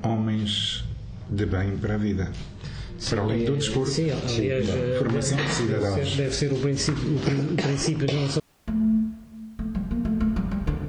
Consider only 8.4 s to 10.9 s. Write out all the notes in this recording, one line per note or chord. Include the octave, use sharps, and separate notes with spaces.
A3
A3
G3
A#3
A3
A3
G3
G3
D3